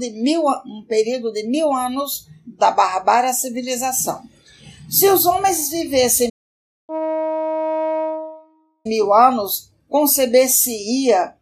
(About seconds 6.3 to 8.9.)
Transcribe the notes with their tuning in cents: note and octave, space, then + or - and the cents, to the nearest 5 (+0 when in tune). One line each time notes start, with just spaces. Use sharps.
D#4 +25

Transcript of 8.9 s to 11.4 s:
mil anos, conceber-se-ia